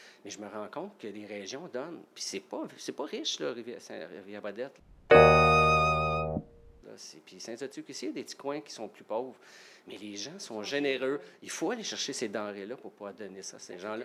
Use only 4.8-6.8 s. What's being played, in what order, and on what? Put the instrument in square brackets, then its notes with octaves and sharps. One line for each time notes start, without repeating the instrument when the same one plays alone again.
[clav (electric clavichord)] D#2 F#4 [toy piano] A#4 D5 [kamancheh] D#6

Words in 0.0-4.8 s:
Mais je me rends compte que les régions donnent. Puis c'est pas, c'est pas riche, là, Rivière- Saint- Rivière-Bodette.